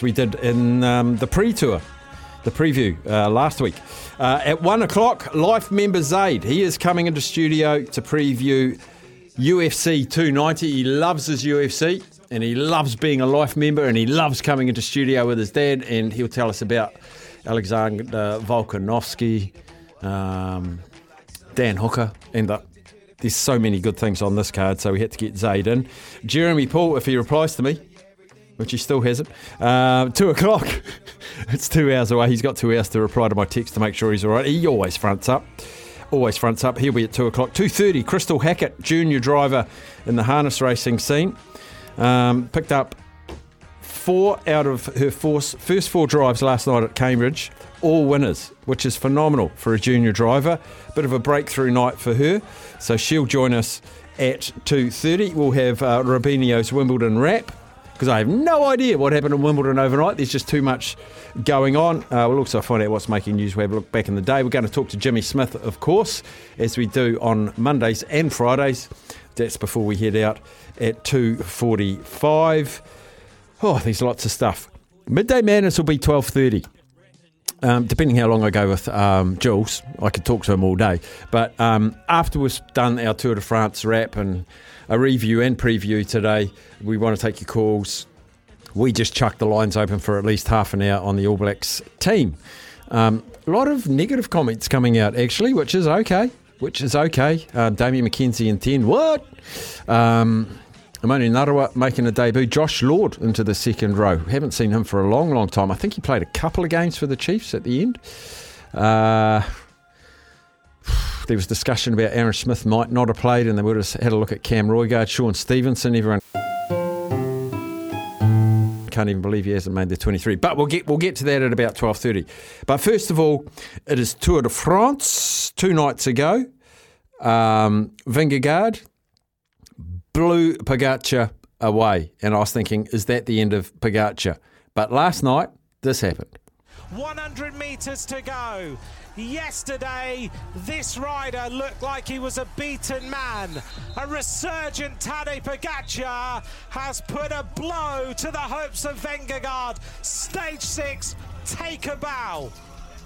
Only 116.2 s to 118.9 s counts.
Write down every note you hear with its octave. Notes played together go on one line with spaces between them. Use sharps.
F5
F3
C3
E4
G#5
A2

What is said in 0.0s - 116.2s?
we did in um, the pre tour, the preview uh, last week. Uh, at one o'clock, Life member Zaid. He is coming into studio to preview UFC 290. He loves his UFC and he loves being a life member and he loves coming into studio with his dad and he'll tell us about Alexander Volkanovski, um, Dan Hooker, and the, there's so many good things on this card, so we had to get Zaid in. Jeremy Paul, if he replies to me, which he still hasn't, uh, two o'clock. it's two hours away. He's got two hours to reply to my text to make sure he's all right. He always fronts up. Always fronts up. He'll be at two o'clock. Two thirty. Crystal Hackett, junior driver in the harness racing scene, um, picked up four out of her four, first four drives last night at Cambridge, all winners, which is phenomenal for a junior driver. Bit of a breakthrough night for her, so she'll join us at 2.30. We'll have uh, Robinho's Wimbledon wrap, because I have no idea what happened in Wimbledon overnight. There's just too much going on. Uh, we'll also find out what's making news. We have a look back in the day. We're going to talk to Jimmy Smith, of course, as we do on Mondays and Fridays. That's before we head out at 2.45. Oh, there's lots of stuff. Midday Madness will be 12.30. Um, depending how long I go with um, Jules, I could talk to him all day. But um, after we've done our Tour de France wrap and a review and preview today, we want to take your calls. We just chucked the lines open for at least half an hour on the All Blacks team. Um, a lot of negative comments coming out, actually, which is okay. Which is okay. Uh, Damian McKenzie in 10. What? Um, Emoni Narawa making a debut. Josh Lord into the second row. Haven't seen him for a long, long time. I think he played a couple of games for the Chiefs at the end. Uh, there was discussion about Aaron Smith might not have played, and they would have had a look at Cam Roigard, Shaun Stevenson. Everyone